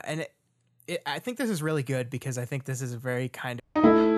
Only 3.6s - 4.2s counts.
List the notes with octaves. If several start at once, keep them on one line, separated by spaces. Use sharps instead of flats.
D#4
A3 E4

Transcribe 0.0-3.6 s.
And it, it, I think this is really good because I think this is a very kind